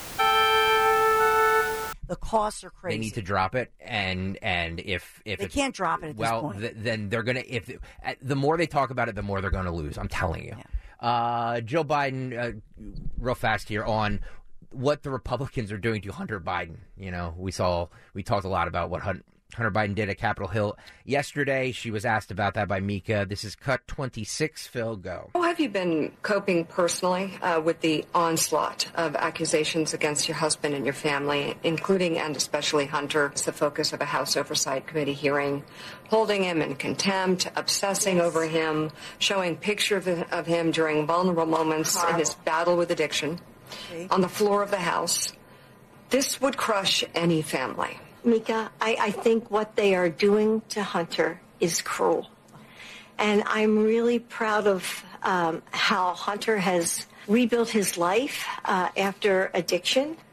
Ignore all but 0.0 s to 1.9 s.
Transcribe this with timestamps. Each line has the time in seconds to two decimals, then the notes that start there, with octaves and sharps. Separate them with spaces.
0.19 A4 G5
1.20 F#5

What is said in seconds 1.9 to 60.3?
The costs are crazy. They need to drop it, and and if if they can't drop it, well, th- then they're gonna. If uh, the more they talk about it, the more they're gonna lose. I'm telling you. Yeah. Uh, Joe Biden, uh, real fast here on what the Republicans are doing to Hunter Biden. You know, we saw we talked a lot about what Hunter Hunter Biden did at Capitol Hill yesterday. She was asked about that by Mika. This is cut 26. Phil, go. How have you been coping personally uh, with the onslaught of accusations against your husband and your family, including and especially Hunter, as the focus of a House Oversight Committee hearing, holding him in contempt, obsessing yes. over him, showing pictures of, of, him during vulnerable moments Horrible. in his battle with addiction okay. on the floor of the House? This would crush any family. Mika, I, I think what they are doing to Hunter is cruel. And I'm really proud of um, how Hunter has rebuilt his life uh, after addiction.